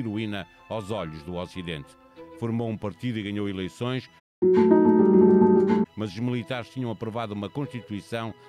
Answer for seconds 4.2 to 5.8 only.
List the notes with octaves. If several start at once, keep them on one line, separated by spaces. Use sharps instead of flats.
F#3
A3
D#4
A3
G3
F#3
A3
G3
A3
G3
A3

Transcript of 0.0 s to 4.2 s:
heroína aos olhos do Ocidente formou um partido e ganhou eleições,